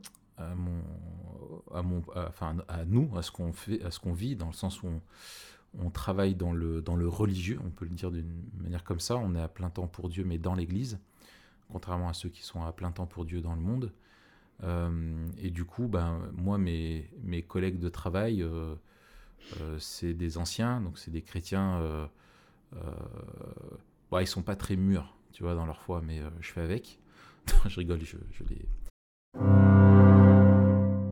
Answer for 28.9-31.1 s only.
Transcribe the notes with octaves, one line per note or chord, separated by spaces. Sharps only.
G2 C3